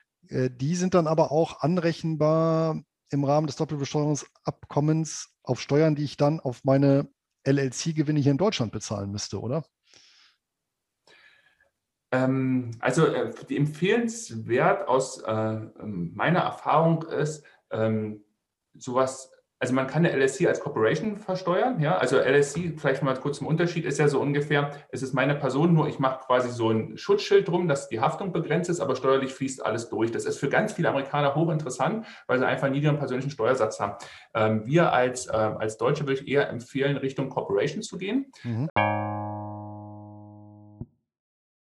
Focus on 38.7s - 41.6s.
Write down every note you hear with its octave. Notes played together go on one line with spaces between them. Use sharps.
G#2 C#5 G5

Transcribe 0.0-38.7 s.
die sind dann aber auch anrechenbar im Rahmen des Doppelbesteuerungsabkommens auf Steuern, die ich dann auf meine LLC-Gewinne hier in Deutschland bezahlen müsste, oder? Ähm, also äh, die empfehlenswert aus äh, meiner Erfahrung ist, ähm, sowas also man kann eine LSC als Corporation versteuern, ja. Also LSC, vielleicht mal kurz zum Unterschied, ist ja so ungefähr, es ist meine Person, nur ich mache quasi so ein Schutzschild drum, dass die Haftung begrenzt ist, aber steuerlich fließt alles durch. Das ist für ganz viele Amerikaner hochinteressant, weil sie einfach einen niedrigen persönlichen Steuersatz haben. Ähm, wir als, äh, als Deutsche würde ich eher empfehlen, Richtung Corporation zu gehen, mhm.